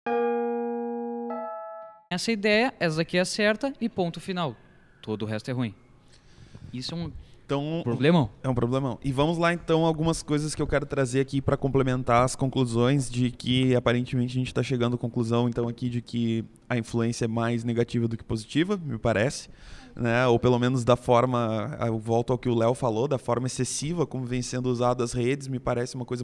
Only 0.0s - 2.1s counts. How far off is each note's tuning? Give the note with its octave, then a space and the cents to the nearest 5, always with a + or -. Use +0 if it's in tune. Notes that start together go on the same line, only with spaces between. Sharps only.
A#3 +30 G#5 -30
E5 -5 G#5 +45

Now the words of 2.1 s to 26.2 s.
essa ideia, essa aqui é certa e ponto final. Todo o resto é ruim. Isso é um Então, problemão. É um problemão. E vamos lá então algumas coisas que eu quero trazer aqui para complementar as conclusões de que aparentemente a gente está chegando à conclusão então aqui de que a influência é mais negativa do que positiva, me parece, né? Ou pelo menos da forma, eu volto ao que o Léo falou, da forma excessiva como vem sendo usado as redes, me parece uma coisa